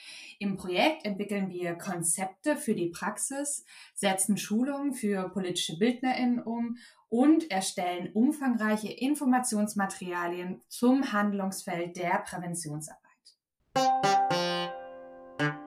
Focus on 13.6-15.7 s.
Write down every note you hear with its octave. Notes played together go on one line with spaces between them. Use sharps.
C4
G3
F3
D3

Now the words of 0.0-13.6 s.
Im Projekt entwickeln wir Konzepte für die Praxis, setzen Schulungen für politische BildnerInnen um und erstellen umfangreiche Informationsmaterialien zum Handlungsfeld der Präventionsarbeit.